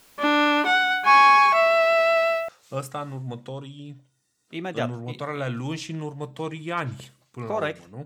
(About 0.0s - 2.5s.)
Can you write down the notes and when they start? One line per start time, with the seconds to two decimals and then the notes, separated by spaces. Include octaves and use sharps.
0.19 D4
0.66 F#5
1.05 G#5 C#6
1.54 E5